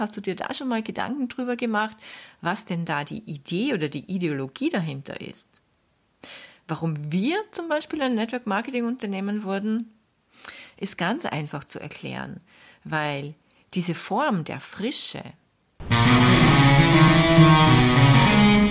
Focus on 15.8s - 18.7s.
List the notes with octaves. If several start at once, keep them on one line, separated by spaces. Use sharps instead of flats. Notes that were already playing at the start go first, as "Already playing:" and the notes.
A#2
B2
B2
F#3
E3
D#3
C#3
E3
D#3
E3
D#3
B2
C#3
A#3
G#3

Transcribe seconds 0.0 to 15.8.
Hast du dir da schon mal Gedanken drüber gemacht, was denn da die Idee oder die Ideologie dahinter ist? Warum wir zum Beispiel ein Network Marketing Unternehmen wurden, ist ganz einfach zu erklären, weil diese Form der Frische,